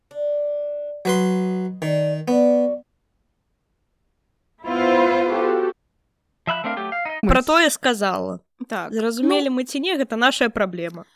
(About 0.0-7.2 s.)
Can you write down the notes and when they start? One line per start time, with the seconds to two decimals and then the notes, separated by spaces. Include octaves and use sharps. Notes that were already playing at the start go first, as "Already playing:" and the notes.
0.11 D4
1.05 F#3 B4 D#5 C6
1.82 D#3 A3 D5
2.28 B3 F#4 D5
4.66 B3 E4 F4 C5
5.27 F#4 G4 A4
6.47 F3 E5 B5 F#6
6.64 A3 C4 D4 A#4 F5
6.76 F#3 A3 G4
6.92 F5
7.05 D#4 D#5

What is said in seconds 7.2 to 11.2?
пра тое сказала. Так зразумелі мы ці не гэта нашая праблема